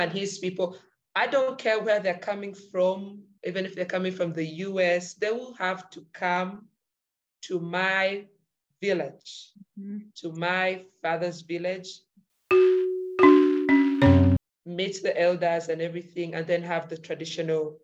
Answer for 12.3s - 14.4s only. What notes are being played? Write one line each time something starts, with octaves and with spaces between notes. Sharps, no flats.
F#4
D4 F#4
C#4
F#2 C3 C#4 C#5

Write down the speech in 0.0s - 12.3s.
and his people, I don't care where they're coming from, even if they're coming from the US, they will have to come to my village, mm-hmm. to my father's village,